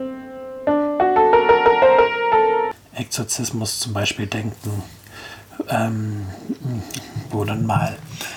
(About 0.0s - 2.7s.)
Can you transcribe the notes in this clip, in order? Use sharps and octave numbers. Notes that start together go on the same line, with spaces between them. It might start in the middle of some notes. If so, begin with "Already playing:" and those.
Already playing: C4
D4
F#4
A4
A#4
A#4
A#4
C5
A#4
A4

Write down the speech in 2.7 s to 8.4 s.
Exorzismus zum Beispiel denken, ähm, wo dann mal